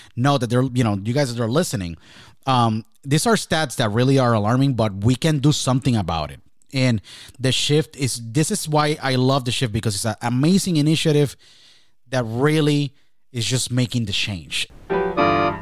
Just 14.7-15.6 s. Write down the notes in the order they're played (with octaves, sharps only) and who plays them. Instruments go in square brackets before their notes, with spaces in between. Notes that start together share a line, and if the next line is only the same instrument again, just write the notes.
[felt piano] F3 F#3 B4 [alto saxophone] G4
[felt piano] E2 G2 G3 [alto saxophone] D3 [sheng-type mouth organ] F4 D5 D#6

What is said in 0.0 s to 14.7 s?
know that they're you know you guys that are listening. Um these are stats that really are alarming but we can do something about it. And the shift is this is why i love the shift because it's an amazing initiative that really is just making the change.